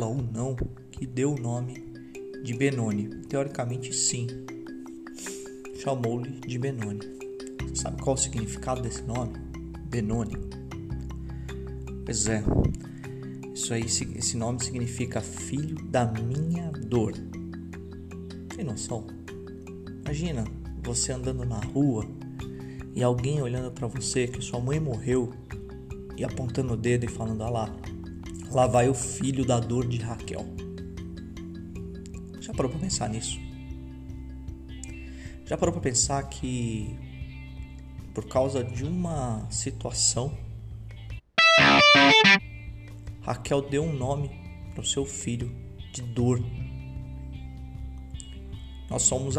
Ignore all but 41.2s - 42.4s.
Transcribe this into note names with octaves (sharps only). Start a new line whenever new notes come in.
E5
C#2
D5
C#3
A4
G3